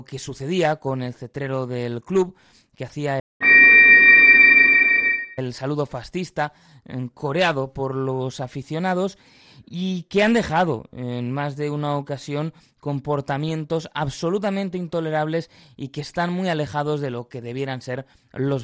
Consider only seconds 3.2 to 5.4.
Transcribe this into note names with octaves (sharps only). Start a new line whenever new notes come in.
A#6 D7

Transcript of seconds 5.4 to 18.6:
el saludo fascista, eh, coreado por los aficionados, y que han dejado en más de una ocasión comportamientos absolutamente intolerables y que están muy alejados de lo que debieran ser los